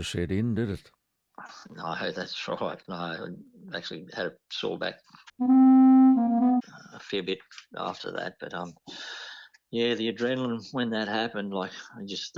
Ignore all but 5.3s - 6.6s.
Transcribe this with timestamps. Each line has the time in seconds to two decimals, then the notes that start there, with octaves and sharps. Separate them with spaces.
5.40 B3
5.48 C4
6.16 A#3
6.29 A#3
6.40 B3